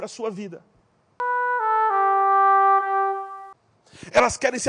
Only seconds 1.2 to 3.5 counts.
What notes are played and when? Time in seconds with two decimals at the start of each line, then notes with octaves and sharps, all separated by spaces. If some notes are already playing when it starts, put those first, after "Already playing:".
Already playing: B4
1.60 A4
1.91 G4
2.81 G4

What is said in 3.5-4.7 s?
elas querem se